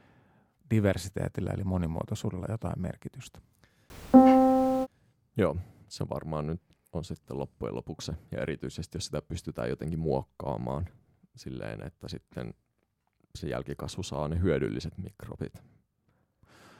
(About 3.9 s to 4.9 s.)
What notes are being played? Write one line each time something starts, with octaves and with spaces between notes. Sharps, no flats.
C4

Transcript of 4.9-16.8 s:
Joo, se varmaan nyt on sitten loppujen lopuksi. Ja erityisesti, jos sitä pystytään jotenkin muokkaamaan silleen, että sitten se jälkikasvu saa ne hyödylliset mikrobit.